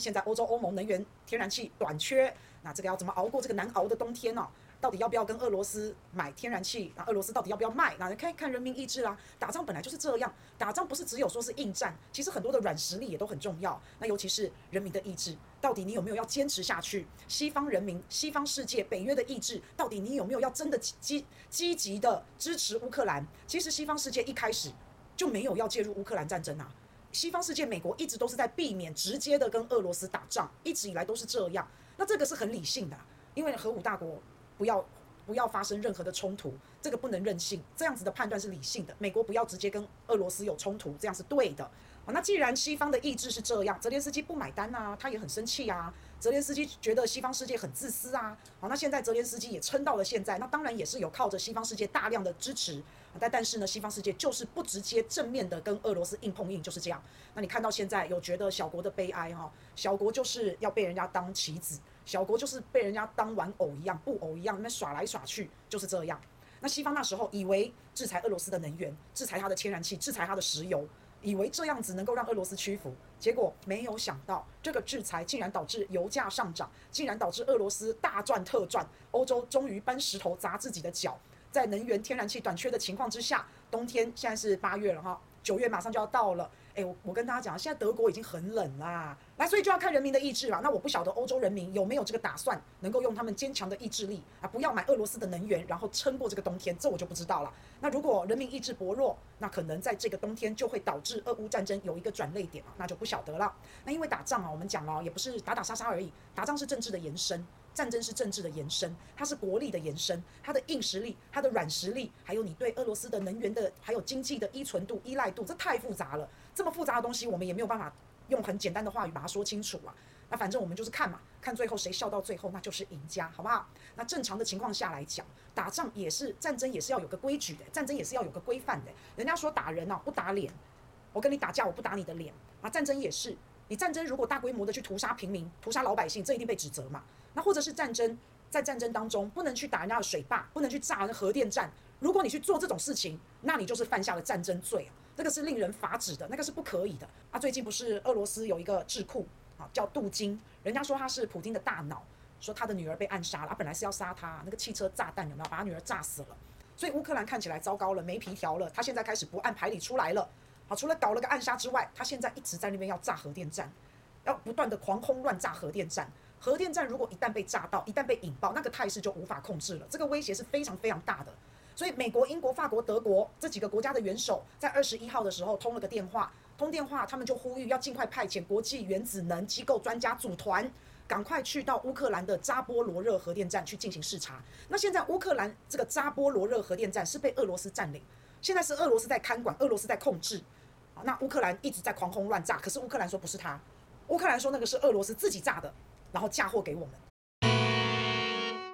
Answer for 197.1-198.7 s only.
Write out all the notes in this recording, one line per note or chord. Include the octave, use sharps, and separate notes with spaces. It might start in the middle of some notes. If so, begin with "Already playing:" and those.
A#2 A3 A#3 F#4 A#4 B4 F#5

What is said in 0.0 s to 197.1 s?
现在欧洲欧盟能源天然气短缺，那这个要怎么熬过这个难熬的冬天呢？到底要不要跟俄罗斯买天然气？那俄罗斯到底要不要卖？那看看人民意志啦。打仗本来就是这样，打仗不是只有说是硬战，其实很多的软实力也都很重要。那尤其是人民的意志，到底你有没有要坚持下去？西方人民、西方世界、北约的意志，到底你有没有要真的积积极的支持乌克兰？其实西方世界一开始就没有要介入乌克兰战争啊。西方世界，美国一直都是在避免直接的跟俄罗斯打仗，一直以来都是这样。那这个是很理性的，因为核武大国。不要不要发生任何的冲突，这个不能任性，这样子的判断是理性的。美国不要直接跟俄罗斯有冲突，这样是对的。那既然西方的意志是这样，泽连斯基不买单啊，他也很生气啊。泽连斯基觉得西方世界很自私啊。好，那现在泽连斯基也撑到了现在，那当然也是有靠着西方世界大量的支持。但但是呢，西方世界就是不直接正面的跟俄罗斯硬碰硬，就是这样。那你看到现在有觉得小国的悲哀哈？小国就是要被人家当棋子。小国就是被人家当玩偶一样、布偶一样，那耍来耍去，就是这样。那西方那时候以为制裁俄罗斯的能源、制裁它的天然气、制裁它的石油，以为这样子能够让俄罗斯屈服，结果没有想到，这个制裁竟然导致油价上涨，竟然导致俄罗斯大赚特赚。欧洲终于搬石头砸自己的脚，在能源、天然气短缺的情况之下，冬天现在是八月了哈。九月马上就要到了，诶，我我跟大家讲，现在德国已经很冷啦，来，所以就要看人民的意志了。那我不晓得欧洲人民有没有这个打算，能够用他们坚强的意志力啊，不要买俄罗斯的能源，然后撑过这个冬天，这我就不知道了。那如果人民意志薄弱，那可能在这个冬天就会导致俄乌战争有一个转捩点啊，那就不晓得了。那因为打仗啊，我们讲了，也不是打打杀杀而已，打仗是政治的延伸。战争是政治的延伸，它是国力的延伸，它的硬实力、它的软实力，还有你对俄罗斯的能源的，还有经济的依存度、依赖度，这太复杂了。这么复杂的东西，我们也没有办法用很简单的话语把它说清楚啊。那反正我们就是看嘛，看最后谁笑到最后，那就是赢家，好不好？那正常的情况下来讲，打仗也是战争，也是要有个规矩的，战争也是要有个规范的。人家说打人啊，不打脸，我跟你打架，我不打你的脸啊。战争也是。你战争如果大规模的去屠杀平民、屠杀老百姓，这一定被指责嘛？那或者是战争，在战争当中不能去打人家的水坝，不能去炸人核电站。如果你去做这种事情，那你就是犯下了战争罪啊！这个是令人发指的，那个是不可以的啊！最近不是俄罗斯有一个智库啊，叫杜金，人家说他是普京的大脑，说他的女儿被暗杀了，啊，本来是要杀他，那个汽车炸弹有没有把他女儿炸死了？所以乌克兰看起来糟糕了，没皮条了，他现在开始不按牌理出来了。好，除了搞了个暗杀之外，他现在一直在那边要炸核电站，要不断的狂轰乱炸核电站。核电站如果一旦被炸到，一旦被引爆，那个态势就无法控制了。这个威胁是非常非常大的。所以，美国、英国、法国、德国这几个国家的元首在二十一号的时候通了个电话，通电话，他们就呼吁要尽快派遣国际原子能机构专家组团，赶快去到乌克兰的扎波罗热核电站去进行视察。那现在乌克兰这个扎波罗热核电站是被俄罗斯占领，现在是俄罗斯在看管，俄罗斯在控制。那乌克兰一直在狂轰乱炸，可是乌克兰说不是他，乌克兰说那个是俄罗斯自己炸的，然后嫁祸给我们。